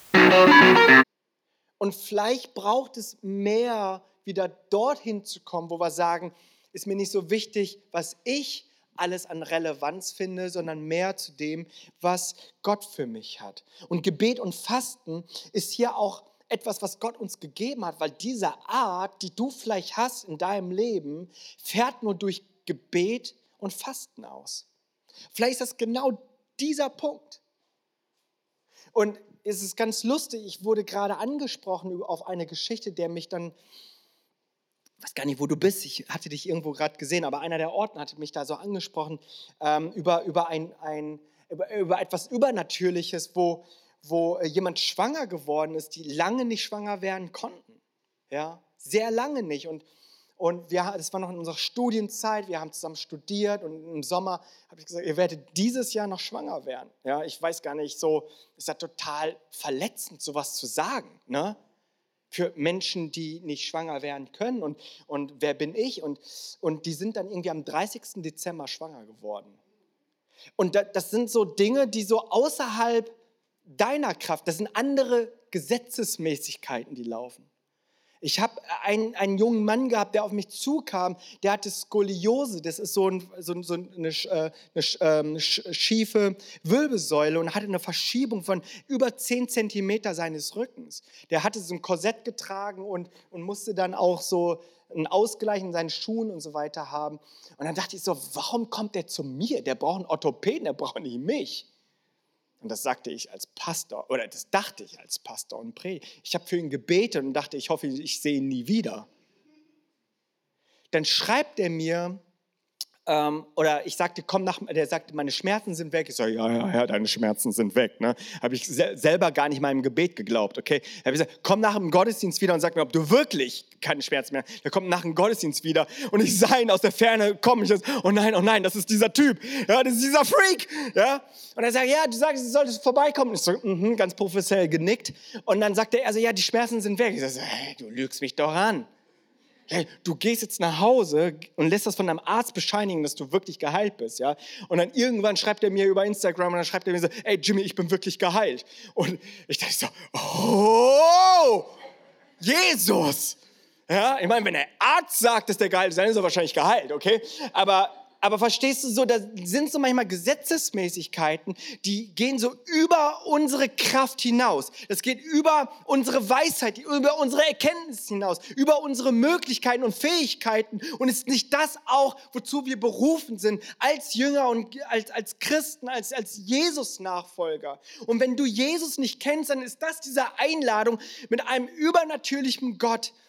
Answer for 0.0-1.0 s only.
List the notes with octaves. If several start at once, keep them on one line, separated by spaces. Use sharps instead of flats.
F#3 D#4
F#4 C#5
D4 B5
B2 F#3
A#4
C3